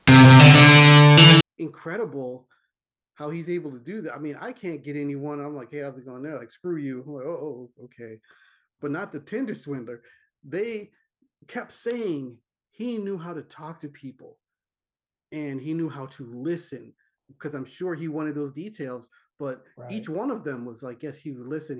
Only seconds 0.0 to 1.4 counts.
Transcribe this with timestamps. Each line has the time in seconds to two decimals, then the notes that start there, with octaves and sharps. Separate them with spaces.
0.08 C3
0.25 C3
0.39 D3
0.55 D3
1.17 E3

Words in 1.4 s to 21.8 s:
incredible how he's able to do that. I mean, I can't get anyone. I'm like, hey, how's it going there? Like, screw you. I'm like, oh, oh, okay. But not the Tinder swindler. They kept saying he knew how to talk to people and he knew how to listen because I'm sure he wanted those details. But right. each one of them was like, yes, he would listen.